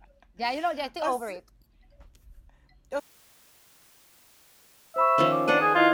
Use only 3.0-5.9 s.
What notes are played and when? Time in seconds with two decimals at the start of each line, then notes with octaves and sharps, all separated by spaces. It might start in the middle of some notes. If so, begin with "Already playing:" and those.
4.96 C5 E5 B5 C#6
5.18 D#3 F3 C#4
5.32 D6
5.48 D4 B4 C5 F#5 D#7
5.61 G#4
5.75 E4 F4 D#5 G#6